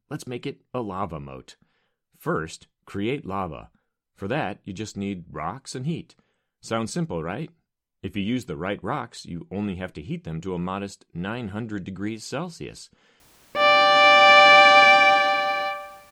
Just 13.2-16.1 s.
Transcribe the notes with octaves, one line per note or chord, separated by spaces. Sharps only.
D5 G5